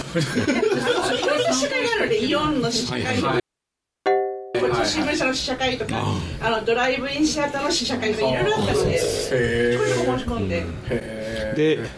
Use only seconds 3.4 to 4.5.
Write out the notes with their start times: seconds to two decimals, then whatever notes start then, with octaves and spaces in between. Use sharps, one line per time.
4.06 G4 C5 D#5 F#5